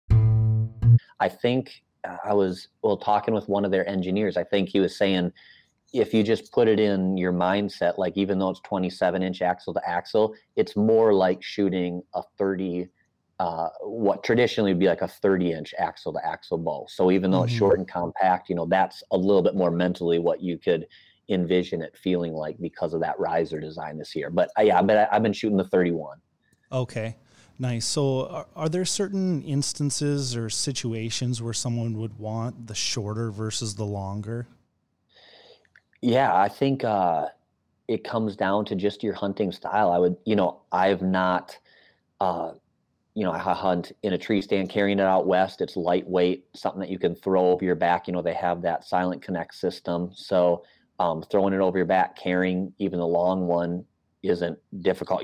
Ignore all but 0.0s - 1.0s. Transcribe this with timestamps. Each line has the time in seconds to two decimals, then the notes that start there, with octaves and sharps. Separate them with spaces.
0.10 A2
0.82 A#2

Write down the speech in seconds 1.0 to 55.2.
I think I was well talking with one of their engineers. I think he was saying if you just put it in your mindset, like even though it's 27 inch axle to axle, it's more like shooting a 30 uh, what traditionally would be like a 30 inch axle to axle bow. So even though mm-hmm. it's short and compact, you know, that's a little bit more mentally what you could envision it feeling like because of that riser design this year. But uh, yeah, but I've been shooting the 31. Okay. Nice. So, are, are, there certain instances or situations where someone would want the shorter versus the longer? Yeah, I think uh, it comes down to just your hunting style. I would, you know, I've not uh, you know, I hunt in a tree stand, carrying it out west. It's lightweight, something that you can throw over your back. You know, they have that silent connect system. So um, throwing it over your back, carrying even the long one isn't difficult.